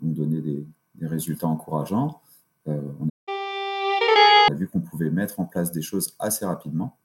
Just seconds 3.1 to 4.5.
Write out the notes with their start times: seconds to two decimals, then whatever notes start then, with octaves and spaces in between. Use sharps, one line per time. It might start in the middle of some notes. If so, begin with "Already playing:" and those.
3.28 G4
4.01 A#4
4.08 A4
4.16 G#4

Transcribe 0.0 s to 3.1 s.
donné des, résultats encourageants. on